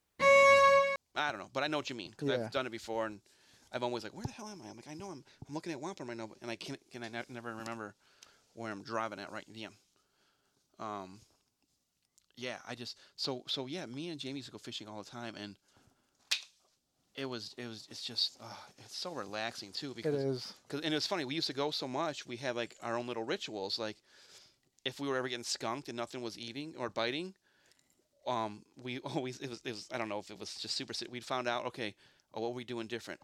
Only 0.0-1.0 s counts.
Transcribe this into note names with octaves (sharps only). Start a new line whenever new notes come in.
C#5